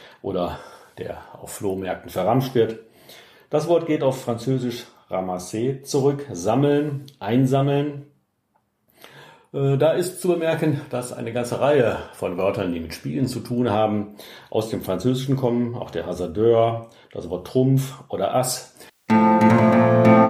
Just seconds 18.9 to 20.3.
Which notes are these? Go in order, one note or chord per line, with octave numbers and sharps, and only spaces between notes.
A2 F3
A2
A#2
A2 A3
A#2
A2 C4